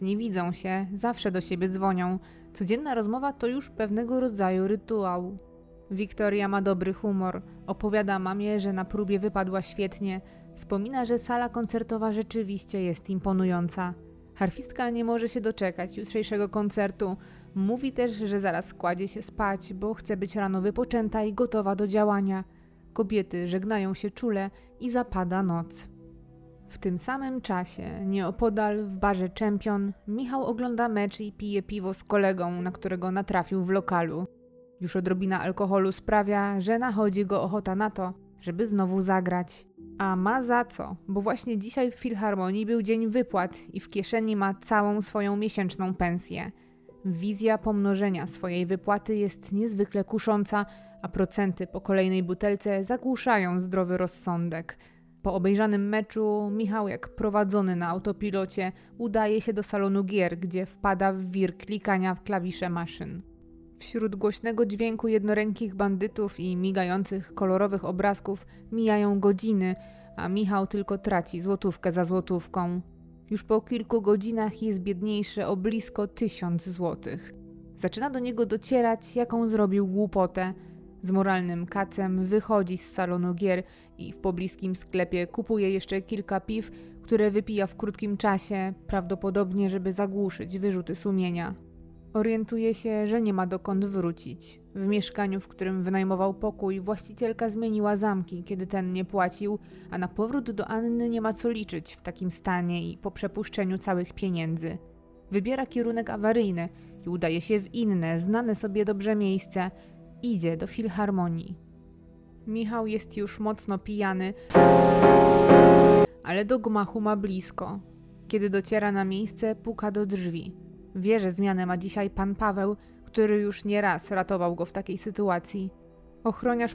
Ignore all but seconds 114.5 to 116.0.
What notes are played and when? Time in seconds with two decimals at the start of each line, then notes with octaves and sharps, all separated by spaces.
114.54 C3 F3 G#3 C#4 F4
115.02 C3 F3 G#3 C#4 F4
115.49 C3 F3 G#3 C#4 F4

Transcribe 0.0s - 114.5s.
nie widzą się, zawsze do siebie dzwonią. Codzienna rozmowa to już pewnego rodzaju rytuał. Wiktoria ma dobry humor, opowiada mamie, że na próbie wypadła świetnie, wspomina, że sala koncertowa rzeczywiście jest imponująca. Harfistka nie może się doczekać jutrzejszego koncertu. Mówi też, że zaraz kładzie się spać, bo chce być rano wypoczęta i gotowa do działania. Kobiety żegnają się czule i zapada noc. W tym samym czasie, nieopodal w barze Czempion, Michał ogląda mecz i pije piwo z kolegą, na którego natrafił w lokalu. Już odrobina alkoholu sprawia, że nachodzi go ochota na to, żeby znowu zagrać. A ma za co, bo właśnie dzisiaj w Filharmonii był dzień wypłat i w kieszeni ma całą swoją miesięczną pensję. Wizja pomnożenia swojej wypłaty jest niezwykle kusząca, a procenty po kolejnej butelce zagłuszają zdrowy rozsądek. Po obejrzanym meczu Michał, jak prowadzony na autopilocie, udaje się do salonu gier, gdzie wpada w wir klikania w klawisze maszyn. Wśród głośnego dźwięku jednorękich bandytów i migających kolorowych obrazków mijają godziny, a Michał tylko traci złotówkę za złotówką. Już po kilku godzinach jest biedniejszy o blisko tysiąc złotych. Zaczyna do niego docierać, jaką zrobił głupotę. Z moralnym kacem wychodzi z salonu gier i w pobliskim sklepie kupuje jeszcze kilka piw, które wypija w krótkim czasie, prawdopodobnie żeby zagłuszyć wyrzuty sumienia. Orientuje się, że nie ma dokąd wrócić. W mieszkaniu, w którym wynajmował pokój, właścicielka zmieniła zamki, kiedy ten nie płacił, a na powrót do Anny nie ma co liczyć w takim stanie i po przepuszczeniu całych pieniędzy. Wybiera kierunek awaryjny i udaje się w inne, znane sobie dobrze miejsce. Idzie do filharmonii. Michał jest już mocno pijany,